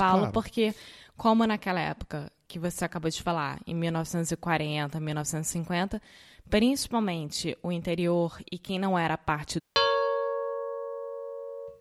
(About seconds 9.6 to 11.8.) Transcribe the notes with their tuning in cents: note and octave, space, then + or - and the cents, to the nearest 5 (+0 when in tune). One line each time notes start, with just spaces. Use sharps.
A#4 -10 C#5 +0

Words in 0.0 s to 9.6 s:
Paulo, claro. porque, como naquela época que você acabou de falar, em 1940, 1950, principalmente o interior e quem não era parte